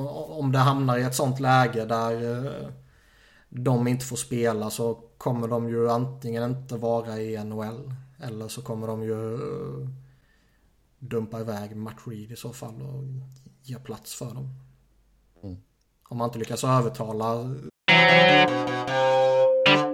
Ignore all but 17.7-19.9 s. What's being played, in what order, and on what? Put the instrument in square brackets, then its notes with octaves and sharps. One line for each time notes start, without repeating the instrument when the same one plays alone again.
[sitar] C3 E3 [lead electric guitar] F#3
[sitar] C3 E3
D3
B2
B2
C3
[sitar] D3 [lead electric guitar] G3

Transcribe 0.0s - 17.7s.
om det hamnar i ett sånt läge där uh, de inte får spela så kommer de ju antingen inte vara i NHL eller så kommer de ju dumpa iväg Matt Reed i så fall och ge plats för dem. Om man inte lyckas övertala